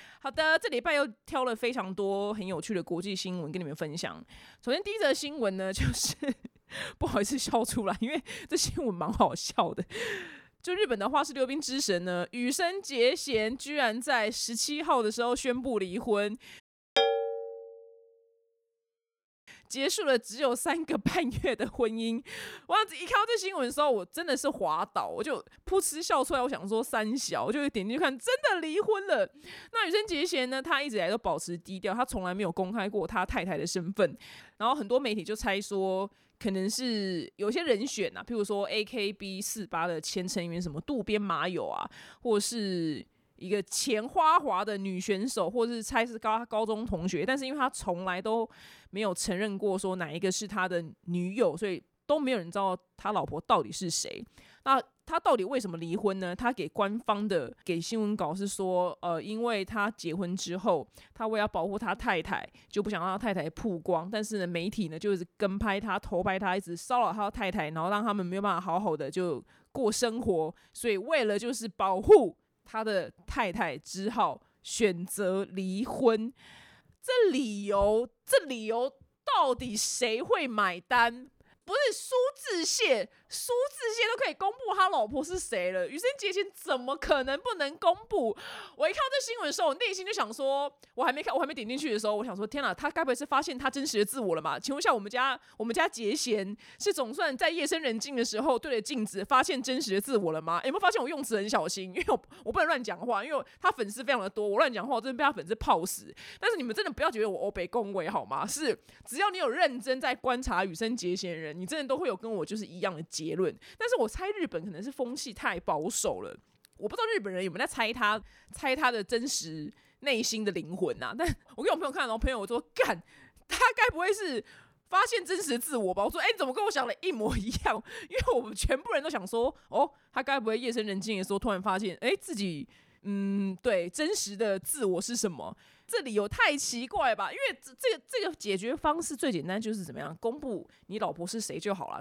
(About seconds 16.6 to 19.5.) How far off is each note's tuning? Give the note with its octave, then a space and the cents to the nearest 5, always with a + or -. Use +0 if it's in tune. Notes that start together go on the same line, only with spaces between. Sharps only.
A#4 -25 C#5 +10 G5 +0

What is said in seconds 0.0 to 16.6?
好的，这礼拜又挑了非常多很有趣的国际新闻跟你们分享。首先第一则新闻呢，就是不好意思笑出来，因为这新闻蛮好笑的。就日本的花式溜冰之神呢，羽生结弦居然在十七号的时候宣布离婚，